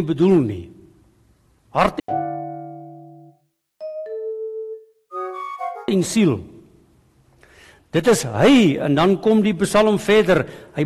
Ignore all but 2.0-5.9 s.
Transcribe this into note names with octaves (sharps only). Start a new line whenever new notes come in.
D3 E4 D5 F5 F#5
D#5
A4
F#4 C#5 D#6
C#6 D6
C5 F5 F#5 C#6
G#4 A#4